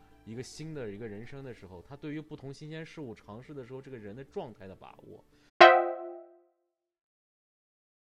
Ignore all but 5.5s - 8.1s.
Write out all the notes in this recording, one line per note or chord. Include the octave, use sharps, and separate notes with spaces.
F4 C5 D#5 E5 F#5 G5